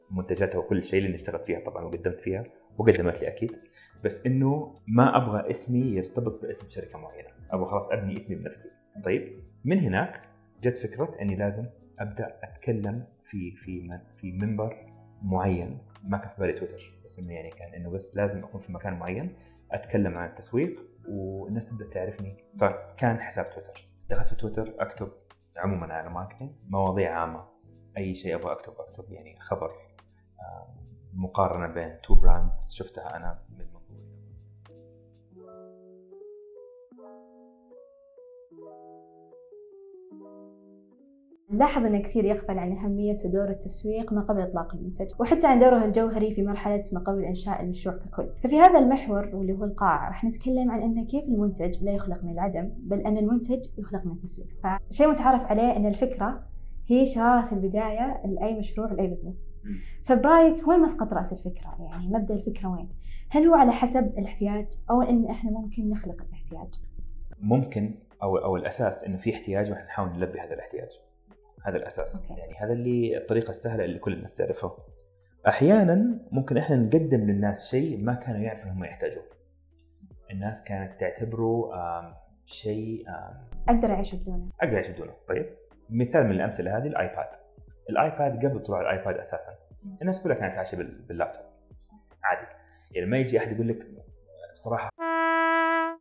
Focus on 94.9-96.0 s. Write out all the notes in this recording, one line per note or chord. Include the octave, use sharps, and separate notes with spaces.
E4